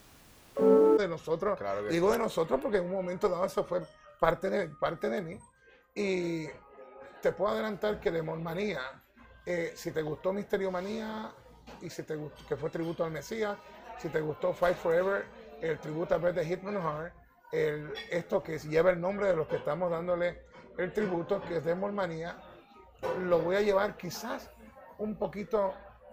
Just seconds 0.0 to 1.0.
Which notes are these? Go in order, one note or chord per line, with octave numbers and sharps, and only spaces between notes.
G3 C4 A4 C#5
D4 E4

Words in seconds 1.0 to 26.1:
de nosotros. Digo de nosotros porque en un momento dado eso fue parte de, parte de mí. Y te puedo adelantar que de Monmanía, eh, si te gustó Misterio Manía y si te gustó, que fue tributo al Mesías, si te gustó Fight Forever, el tributo a Bret de Hitman Heart, el, esto que lleva el nombre de los que estamos dándole el tributo, que es de Manía, lo voy a llevar quizás un poquito